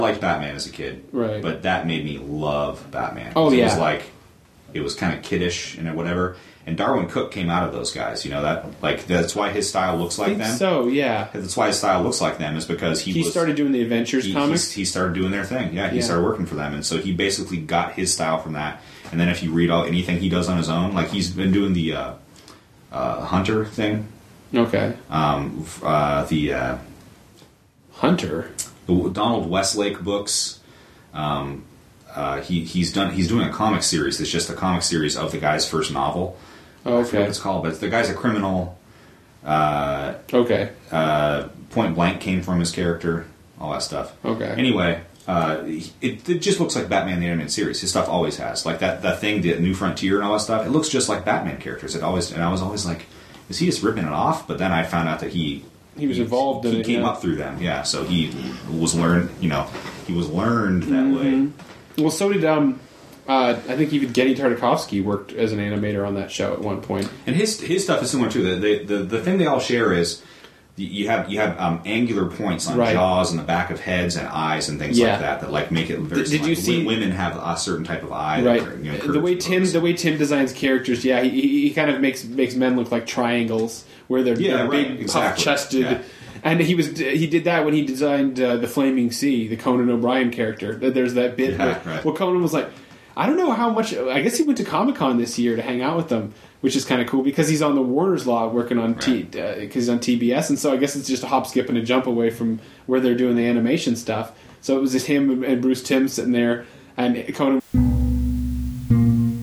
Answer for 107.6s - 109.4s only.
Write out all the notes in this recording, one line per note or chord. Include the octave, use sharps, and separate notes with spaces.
C2 G2 A#2 B3
A#2 A#3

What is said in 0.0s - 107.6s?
liked Batman as a kid, Right. But that made me love Batman. Oh, yeah. it was like it was kind of kiddish and whatever. And Darwyn Cooke came out of those guys. You know that like that's why his style looks I like think them. so, yeah. That's why his style looks like them is because he He was, started doing the Adventures he, comics. He, he started doing their thing. Yeah, he Yeah. started working for them, and so he basically got his style from that. And then if you read all anything he does on his own, like he's been doing the uh, uh, Hunter thing, okay. um, uh, the, uh, Hunter. the Donald Westlake books. Um, uh, he he's done he's doing a comic series. It's just a comic series of the guy's first novel. I forget what it's called, but the guy's a criminal. Uh, Okay. uh, Point Blank came from his character, all that stuff. Okay. Anyway, uh, it, it just looks like Batman the animated series. His stuff always has like that that thing, the New Frontier and all that stuff. It looks just like Batman characters. It always and I was always like, is he just ripping it off? But then I found out that he He was involved in He it, came yeah. up through them, yeah. So he was learned, you know, he was learned that Mm-hmm. way. Well, so did um, uh, I think even Genndy Tartakovsky worked as an animator on that show at one point. And his his stuff is similar too. The the, the, the thing they all share is. You have you have um, angular points on Right. jaws and the back of heads and eyes and things Yeah. like that that like make it very. Did- did you see- women have a certain type of eye? right That, you know, the way timm the way timm designs characters yeah he, he, kind of makes makes men look like triangles where they're, Yeah, they're right, big exactly. puff chested Yeah. and he was he did that when he designed uh, the flaming sea the conan o'brien character That there's that bit Yeah, where, right. well conan was like i don't know how much i guess he went to comic-con this year to hang out with them which is kind of cool because he's on the warner's law working on t Right. Uh, because he's on tbs and so i guess it's just a hop skip and a jump away from where they're doing the animation stuff so it was just him and bruce timm sitting there and Conan